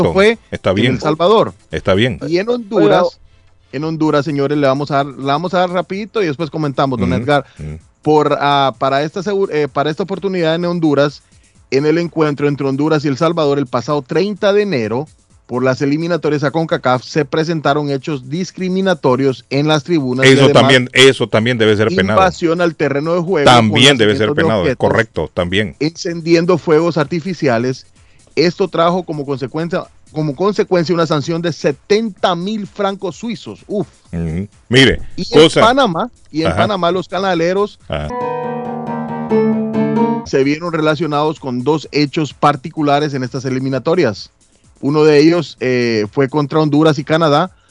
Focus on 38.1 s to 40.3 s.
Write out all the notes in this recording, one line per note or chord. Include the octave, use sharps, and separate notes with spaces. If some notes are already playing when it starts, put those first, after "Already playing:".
Already playing: B3 B4
D#3
D#2
D#2
D#2
D#2
D2 A3 A4
D2
D3 A3 A4
D3 A#3 A#4